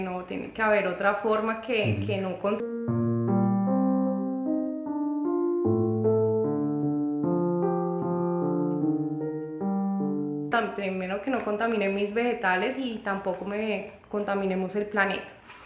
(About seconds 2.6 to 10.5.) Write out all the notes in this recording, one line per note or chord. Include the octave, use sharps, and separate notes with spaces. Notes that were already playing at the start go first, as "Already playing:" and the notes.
Already playing: A#3
A#2
G3
C4
C4
D#4
D4
F4
A2
A3
D3
D3
F3
G4
F3
D3
D#3
A#4
G3
D3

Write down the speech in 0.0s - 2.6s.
no, tiene que haber otra forma que, que no